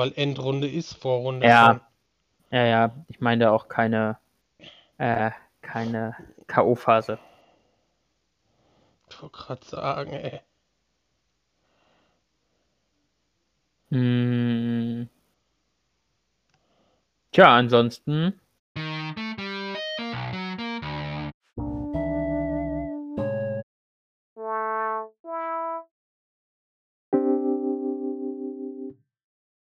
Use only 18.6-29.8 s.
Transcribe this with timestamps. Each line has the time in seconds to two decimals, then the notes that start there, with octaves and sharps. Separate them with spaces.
18.76 D#3
19.17 A3
19.38 G3
19.75 D#5
19.99 A#3
20.12 B1
20.33 F#3
20.59 A#3
20.82 D2
21.57 G1 C2 A#2 D4
21.94 C2 D#3 E3 E5
23.17 A2 C3 G#3 C#5
24.37 A3
25.25 E4
27.13 C4 D4 G4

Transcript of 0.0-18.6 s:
weil Endrunde ist Vorrunde. Ja, schon. ja, ja. Ich meine auch keine, äh, keine K.O.-Phase. Ich wollte gerade sagen, ey. Hm. Tja, ansonsten.